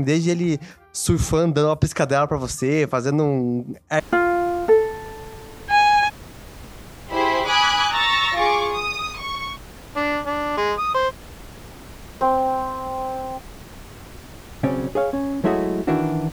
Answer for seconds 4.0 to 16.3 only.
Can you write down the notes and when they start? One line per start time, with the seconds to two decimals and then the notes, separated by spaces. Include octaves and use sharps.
4.13 F4
4.68 A4
5.70 G#5
7.11 E4 G4 G#4 C5 B5 C6
7.46 G#5 B5 D6 D#6 F#6 G#6
7.92 A#5 C#6 E6 A6 A#6
8.35 F4 G#4 C#6 D6
8.71 D#6
9.18 C#6
9.97 D4
10.26 D4
10.57 G#3
10.79 D#6
10.94 C5
12.21 C4
14.63 B1 C#3 C4 C#4 D5
14.95 G#4 C#5 F5
15.13 C#4
15.44 F#3 G#3 A3 E4 F#4 D#5
15.87 D#3 E3 D4 E4 F#4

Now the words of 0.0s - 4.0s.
desde ele surfando, dando uma piscadela pra você, fazendo um,